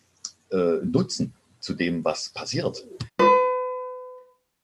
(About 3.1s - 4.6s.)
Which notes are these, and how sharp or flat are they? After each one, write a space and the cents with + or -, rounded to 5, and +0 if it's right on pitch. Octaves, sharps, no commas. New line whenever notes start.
B4 +35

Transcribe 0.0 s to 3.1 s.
äh, nutzen zu dem, was passiert?